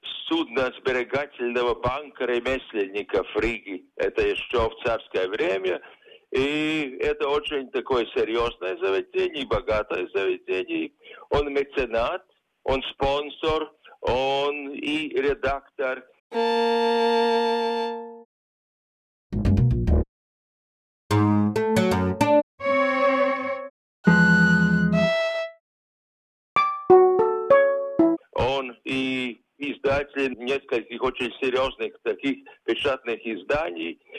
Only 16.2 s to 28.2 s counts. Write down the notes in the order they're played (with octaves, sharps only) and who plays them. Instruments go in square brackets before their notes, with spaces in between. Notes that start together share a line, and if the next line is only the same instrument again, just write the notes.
[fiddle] A#3 A5
[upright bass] G#1
F#2 G#3
B2 A#3
A#1
D1
[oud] G#2
A3
F#3
F#2
D4
[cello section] C4 C#5
[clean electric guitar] E2 F3 G#3 [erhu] F#6
[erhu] E5
[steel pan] D6
F#4
A4
C#5
E4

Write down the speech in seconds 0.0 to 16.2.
судно-сберегательного банка ремесленников Риги. Это еще в царское время. И это очень такое серьезное заведение, богатое заведение. Он меценат, он спонсор, он и редактор,